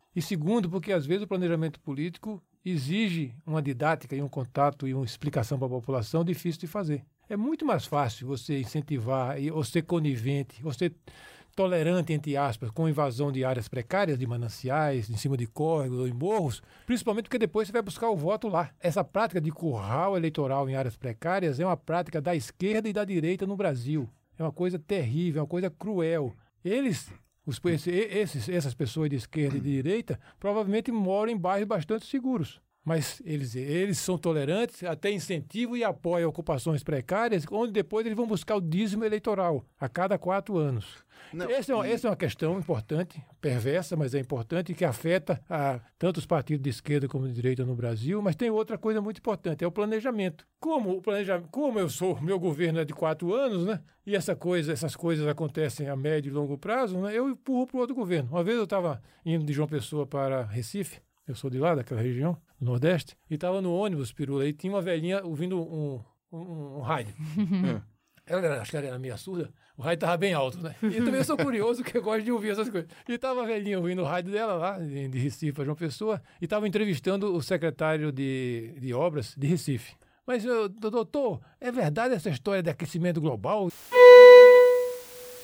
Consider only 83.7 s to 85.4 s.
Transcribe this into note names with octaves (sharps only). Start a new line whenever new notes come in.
B4